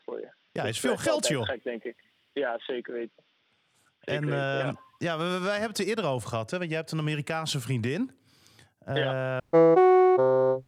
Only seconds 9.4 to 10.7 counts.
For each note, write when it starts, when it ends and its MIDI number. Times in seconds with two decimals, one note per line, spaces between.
9.53 9.74 52
9.76 10.18 66
10.18 10.53 48